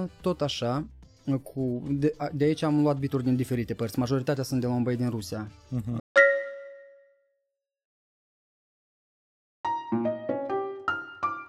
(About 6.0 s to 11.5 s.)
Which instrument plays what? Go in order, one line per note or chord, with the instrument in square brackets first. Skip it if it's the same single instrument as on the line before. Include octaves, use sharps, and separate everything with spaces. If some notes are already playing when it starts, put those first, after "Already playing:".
[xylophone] C#5 F6 A#6 B6
[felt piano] A#5
A#2
D#5
C#4
G4
F6
D6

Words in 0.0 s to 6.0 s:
tot așa, cu, de, de aici am luat bituri din diferite părți. Majoritatea sunt de la un băi din Rusia, uh-huh.